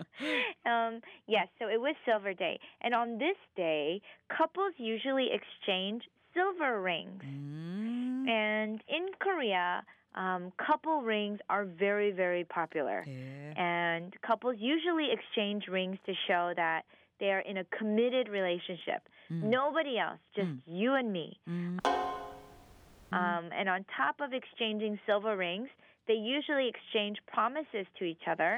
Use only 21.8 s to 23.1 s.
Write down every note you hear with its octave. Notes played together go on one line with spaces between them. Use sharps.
C#3 F#4 C5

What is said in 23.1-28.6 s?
Um, and on top of exchanging silver rings, they usually exchange promises to each other.